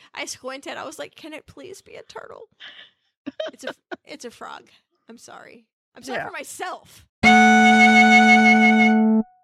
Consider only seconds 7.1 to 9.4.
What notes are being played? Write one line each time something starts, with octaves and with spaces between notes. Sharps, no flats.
A3 F#5